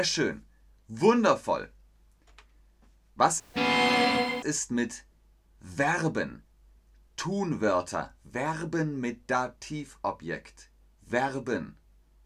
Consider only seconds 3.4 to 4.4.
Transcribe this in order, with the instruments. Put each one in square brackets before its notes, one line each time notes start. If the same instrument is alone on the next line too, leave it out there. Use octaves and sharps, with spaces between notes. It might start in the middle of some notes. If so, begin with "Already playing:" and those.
[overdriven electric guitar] A#2 C#4 [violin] B3 C6